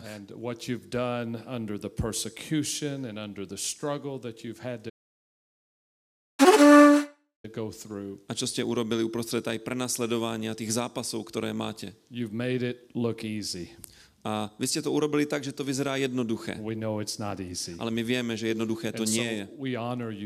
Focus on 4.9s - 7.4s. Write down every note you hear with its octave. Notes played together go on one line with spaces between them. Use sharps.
C#4
F#4
A4
D4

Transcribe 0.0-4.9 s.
and what you've done under the persecution and under the struggle that you've had to